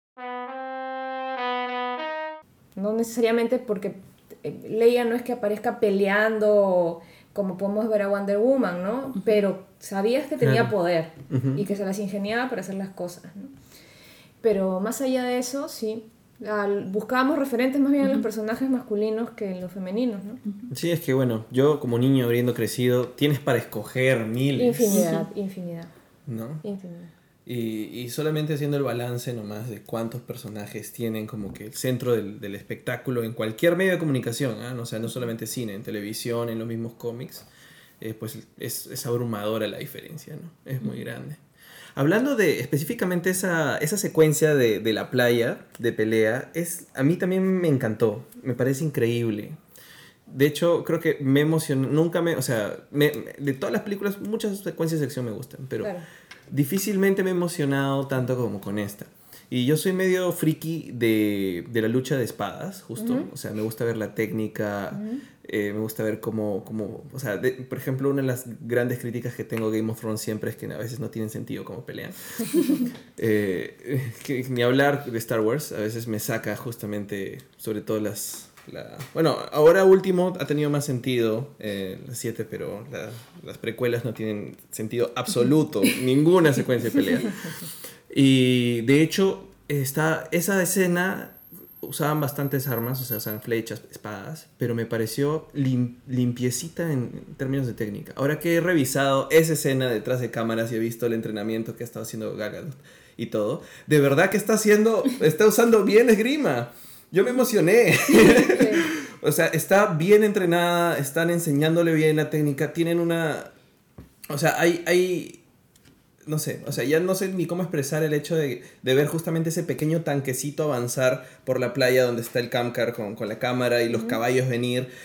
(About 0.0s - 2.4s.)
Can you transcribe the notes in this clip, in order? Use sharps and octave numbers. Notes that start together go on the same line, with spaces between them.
B3
C4
B3
B3
D#4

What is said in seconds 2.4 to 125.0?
No necesariamente porque eh, Leia no es que aparezca peleando como podemos ver a Wonder Woman, ¿no? Pero sabías que tenía poder y que se las ingeniaba para hacer las cosas, ¿no? Pero más allá de eso, sí, al- buscábamos referentes más bien en los personajes masculinos que en los femeninos, ¿no? Sí, es que bueno, yo como niño habiendo crecido, tienes para escoger miles. Infinidad, infinidad, ¿No? infinidad. Y, y solamente haciendo el balance nomás de cuántos personajes tienen como que el centro del, del espectáculo en cualquier medio de comunicación. No, o sea, no solamente cine, en televisión, en los mismos cómics, eh, pues es, es abrumadora la diferencia, ¿no? Es muy grande. Hablando de específicamente esa, esa secuencia de, de la playa, de pelea, es, a mí también me encantó, me parece increíble. De hecho, creo que me emocionó, nunca me, o sea, me- me- de todas las películas, muchas secuencias de acción me gustan, pero Claro. Difícilmente me he emocionado tanto como con esta. Y yo soy medio friki de, de la lucha de espadas, justo. O sea, me gusta ver la técnica, eh, me gusta ver cómo, cómo o sea, de- por ejemplo, una de las grandes críticas que tengo Game of Thrones siempre es que a veces no tienen sentido cómo pelean. Eh, que ni hablar de Star Wars, a veces me saca justamente, sobre todo las... la- bueno, ahora último ha tenido más sentido, eh, las 7, pero la- las precuelas no tienen sentido absoluto, ninguna secuencia de pelea. Y de hecho, está, esa escena usaban bastantes armas, o sea, usaban flechas, espadas, pero me pareció lim- limpiecita en términos de técnica. Ahora que he revisado esa escena detrás de cámaras y he visto el entrenamiento que ha estado haciendo Gal Gadot y todo, de verdad que está haciendo, está usando bien esgrima. Yo me emocioné. o sea, está bien entrenada, están enseñándole bien la técnica, tienen una... O sea, hay, hay no sé, o sea, ya no sé ni cómo expresar el hecho de, de ver justamente ese pequeño tanquecito avanzar por la playa donde está el Camcar con, con la cámara y los caballos venir